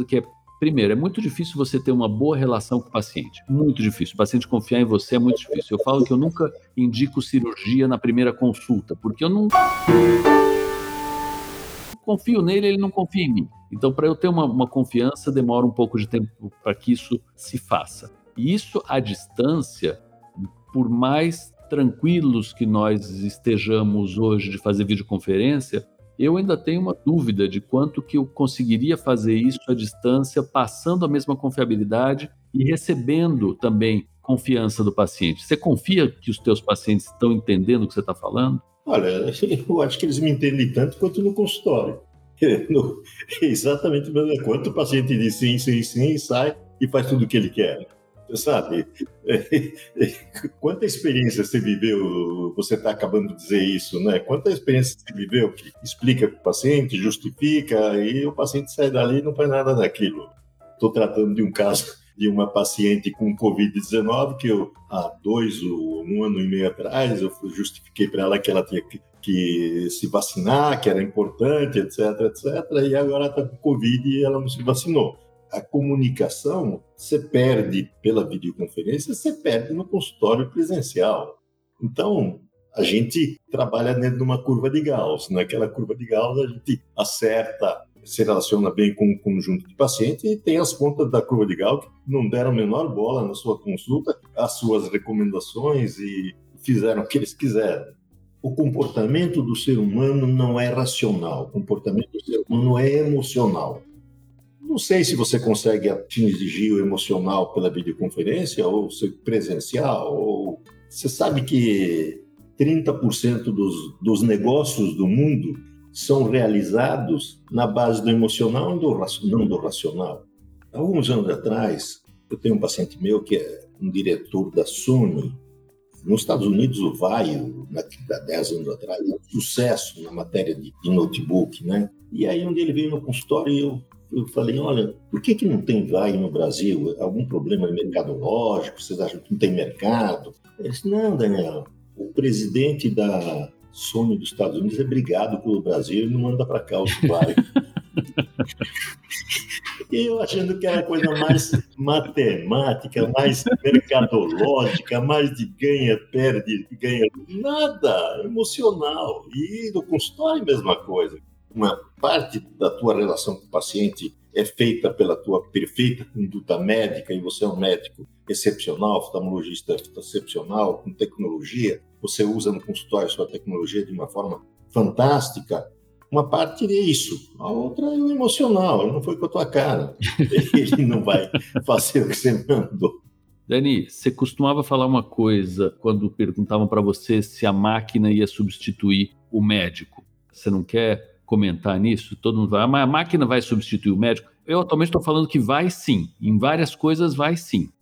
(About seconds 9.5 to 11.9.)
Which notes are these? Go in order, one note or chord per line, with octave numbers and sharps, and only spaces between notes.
F#5 C#6
F2 A#2 E3
D4 G4 A4 D5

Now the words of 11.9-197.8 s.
confio nele, ele não confia em mim. Então, para eu ter uma, uma confiança, demora um pouco de tempo para que isso se faça. E isso à distância, por mais tranquilos que nós estejamos hoje de fazer videoconferência, eu ainda tenho uma dúvida de quanto que eu conseguiria fazer isso à distância, passando a mesma confiabilidade e recebendo também confiança do paciente. Você confia que os teus pacientes estão entendendo o que você está falando? Olha, eu acho que eles me entendem tanto quanto no consultório. No, exatamente mesmo quanto o paciente diz sim, sim, sim, sai e faz tudo o que ele quer sabe? Quanta experiência você viveu, você está acabando de dizer isso, né? Quanta experiência você viveu que explica para o paciente, justifica, e o paciente sai dali e não faz nada daquilo. Estou tratando de um caso de uma paciente com Covid-19 que eu, há dois ou um ano e meio atrás, eu justifiquei para ela que ela tinha que, que, se vacinar, que era importante, etc, etc, e agora está com Covid e ela não se vacinou a comunicação você perde pela videoconferência, você perde no consultório presencial. Então, a gente trabalha dentro de uma curva de Gauss. Naquela curva de Gauss, a gente acerta, se relaciona bem com um conjunto de pacientes e tem as pontas da curva de Gauss que não deram a menor bola na sua consulta, as suas recomendações e fizeram o que eles quiseram. O comportamento do ser humano não é racional, o comportamento do ser humano é emocional. Não sei se você consegue atingir o emocional pela videoconferência ou presencial. Ou... Você sabe que 30% dos, dos negócios do mundo são realizados na base do emocional e do, não do racional. Alguns anos atrás, eu tenho um paciente meu que é um diretor da Sony. Nos Estados Unidos, o Vaio, há 10 anos atrás, é um sucesso na matéria de, de notebook, né? E aí, um dia ele veio no consultório eu eu falei, olha, por que, que não tem vai no Brasil? Algum problema mercadológico? Vocês acham que não tem mercado? Ele disse, não, Daniel, o presidente da Sony dos Estados Unidos é brigado pelo Brasil e não manda para cá o vai. E eu achando que era coisa mais matemática, mais mercadológica, mais de ganha, perde, ganha. Nada, emocional. E no consultório, mesma coisa. Uma parte da tua relação com o paciente é feita pela tua perfeita conduta médica e você é um médico excepcional, oftalmologista excepcional, com tecnologia, você usa no consultório sua tecnologia de uma forma fantástica, uma parte é isso, a outra é o emocional, ele não foi com a tua cara, ele não vai fazer o que você mandou. Dani, você costumava falar uma coisa quando perguntavam para você se a máquina ia substituir o médico. Você não quer comentar nisso? Todo mundo vai, ah, mas a máquina vai substituir o médico? Eu atualmente estou falando que vai sim, em várias coisas vai sim.